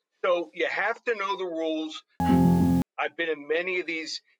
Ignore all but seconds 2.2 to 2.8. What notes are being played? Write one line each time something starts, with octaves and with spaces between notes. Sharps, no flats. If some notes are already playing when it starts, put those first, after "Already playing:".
Already playing: F2 G#5
C3 F3
F2
C3 F3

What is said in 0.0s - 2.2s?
so you have to know the rules.